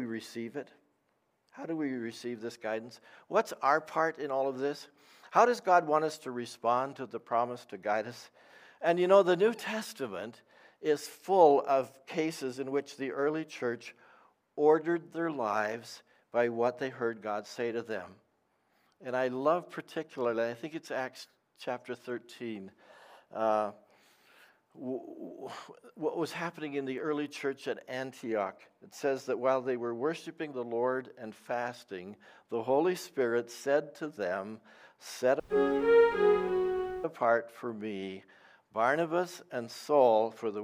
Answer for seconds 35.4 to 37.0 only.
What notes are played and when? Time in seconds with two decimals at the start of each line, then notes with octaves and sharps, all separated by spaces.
35.51 F#3 C#4 G#4
35.83 A#4
36.15 F#3 B3 G#4
36.48 F#4